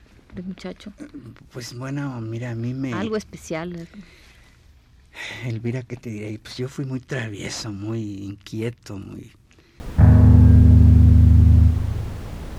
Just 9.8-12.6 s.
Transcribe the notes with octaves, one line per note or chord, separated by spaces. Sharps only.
D#2 G#2 B2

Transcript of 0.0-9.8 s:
de muchacho? Pues bueno, mira, a mí me... Algo especial. Elvira, ¿qué te diré? Pues yo fui muy travieso, muy inquieto, muy...